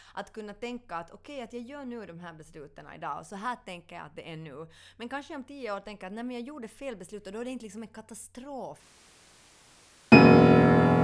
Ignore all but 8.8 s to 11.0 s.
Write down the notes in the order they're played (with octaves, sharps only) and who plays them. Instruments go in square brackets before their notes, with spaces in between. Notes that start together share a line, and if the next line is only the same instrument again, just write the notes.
[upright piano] E1 F#2 A#3 D#7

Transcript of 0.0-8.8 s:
Att kunna tänka att okej, att jag gör nu de här besluten idag och så här tänker jag att det är nu. Men kanske om tio år tänker jag att nej men jag gjorde fel beslut och då är det inte liksom en katastrof.